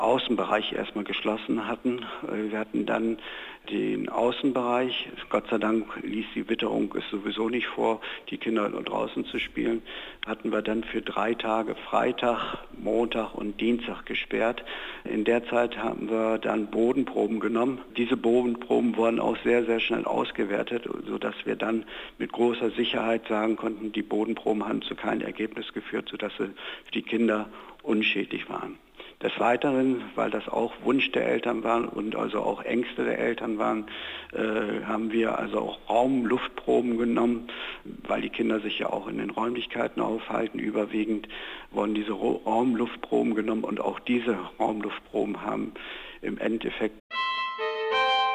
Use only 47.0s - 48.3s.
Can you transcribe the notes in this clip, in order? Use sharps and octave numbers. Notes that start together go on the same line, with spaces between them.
E5 C6
A4 D#5
C5 G5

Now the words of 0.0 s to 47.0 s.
Außenbereich erstmal geschlossen hatten. Äh, wir hatten dann den Außenbereich. Gott sei Dank ließ die Witterung es sowieso nicht vor, die Kinder draußen zu spielen. Hatten wir dann für drei Tage Freitag, Montag und Dienstag gesperrt. In der Zeit haben wir dann Bodenproben genommen. Diese Bodenproben wurden auch sehr, sehr schnell ausgewertet, sodass wir dann mit großer Sicherheit sagen konnten, die Bodenproben haben zu keinem Ergebnis geführt, sodass sie für die Kinder unschädlich waren. Des Weiteren, weil das auch Wunsch der Eltern war und also auch Ängste der Eltern waren, äh, haben wir also auch Raumluftproben genommen, weil die Kinder sich ja auch in den Räumlichkeiten aufhalten. Überwiegend wurden diese Raumluftproben genommen und auch diese Raumluftproben haben im Endeffekt